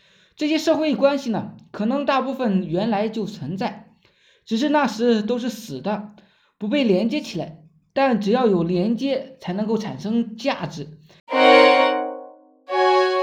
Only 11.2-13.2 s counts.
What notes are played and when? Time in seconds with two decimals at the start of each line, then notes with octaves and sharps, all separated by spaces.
11.31 C4 D#4 A#4 C#5 F#5
12.72 F#4 C#5 G#5